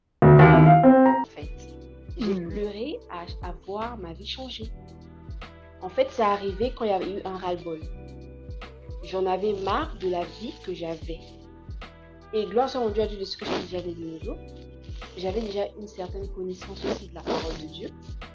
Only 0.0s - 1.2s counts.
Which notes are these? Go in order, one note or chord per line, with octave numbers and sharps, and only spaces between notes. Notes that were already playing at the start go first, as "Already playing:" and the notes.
D2
D#2
E4
F5
C4
A#5